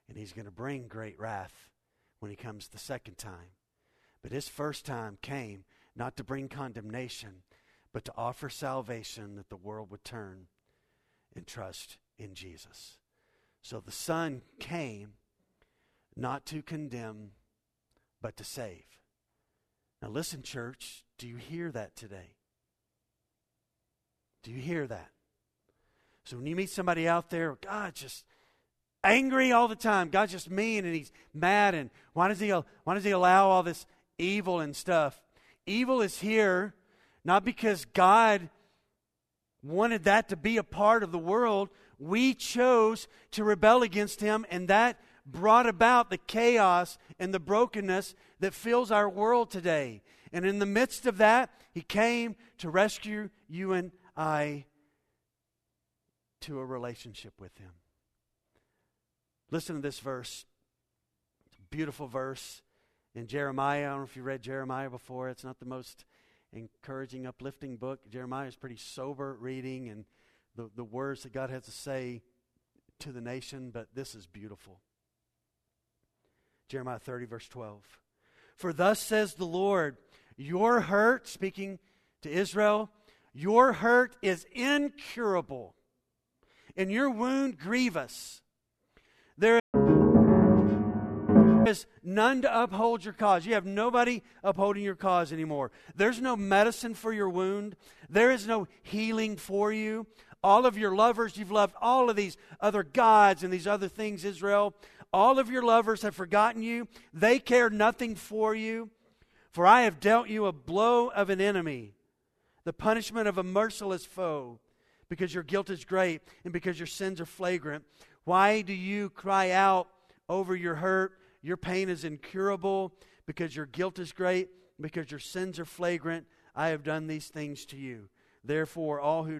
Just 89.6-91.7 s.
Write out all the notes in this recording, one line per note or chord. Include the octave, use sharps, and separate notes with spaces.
C#2 C#3
D#2 D#3
D#2 D#3
A1 A2
F#2
G#2
G#2
A1 A2